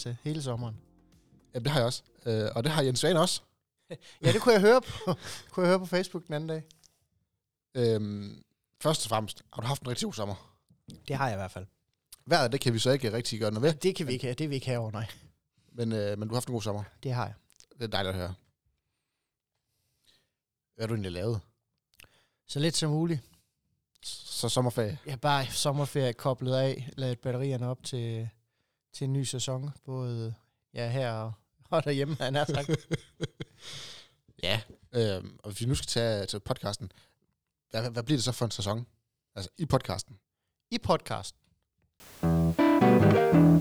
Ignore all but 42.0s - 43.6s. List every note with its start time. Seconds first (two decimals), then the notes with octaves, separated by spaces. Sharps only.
42.23 E2
42.59 D4 E4
42.81 B2 G3 A3 B3 F#4
42.99 G#2 D#3 E3 G3
43.13 G4 A#4 C#5 F5
43.32 E2 E3 D4